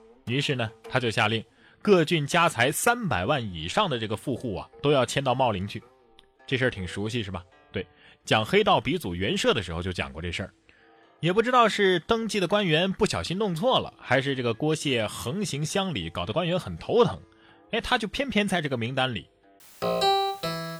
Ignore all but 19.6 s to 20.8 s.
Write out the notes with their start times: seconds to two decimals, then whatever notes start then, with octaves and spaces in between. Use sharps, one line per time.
19.82 A#1
20.01 G4
20.43 E3